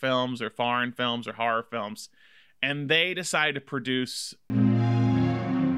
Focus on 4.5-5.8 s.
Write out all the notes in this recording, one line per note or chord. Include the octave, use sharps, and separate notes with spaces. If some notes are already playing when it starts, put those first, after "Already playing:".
Already playing: A#2 G#3 C4
F5 G#5
F2 D#3 F#3 C4 C#5 F5